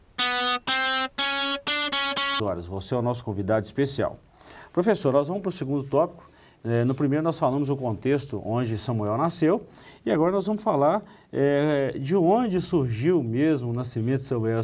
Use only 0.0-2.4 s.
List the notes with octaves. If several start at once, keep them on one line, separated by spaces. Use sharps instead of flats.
B3
C4
C#4
D4
C#4
C#4